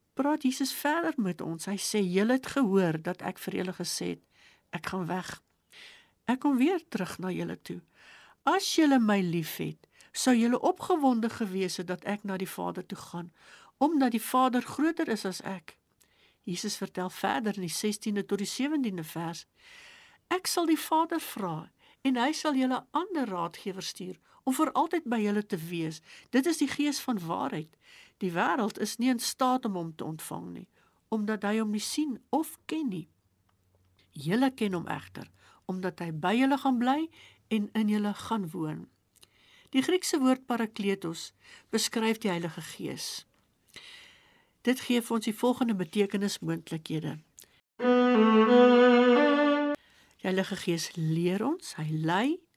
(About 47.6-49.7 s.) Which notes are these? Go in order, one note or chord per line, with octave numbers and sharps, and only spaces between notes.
B3
A3
B3
D4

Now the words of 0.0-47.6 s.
praat Jesus verder met ons. Hy sê: "Julle het gehoor dat ek vir julle gesê het, ek gaan weg. Ek kom weer terug na julle toe. As julle my liefhet, sou julle opgewonde gewees het dat ek na die Vader toe gaan, omdat die Vader groter is as ek." Jesus vertel verder in die 16de tot die 17de vers: Ek sal die Vader vra en hy sal julle ander raadgewers stuur om vir altyd by julle te wees. Dit is die Gees van waarheid. Die wêreld is nie in staat om hom te ontvang nie, omdat hy hom nie sien of ken nie. Julle ken hom egter, omdat hy by julle gaan bly en in julle gaan woon. Die Griekse woord parakletos beskryf die Heilige Gees. Dit gee vir ons die volgende betekenismoontlikhede.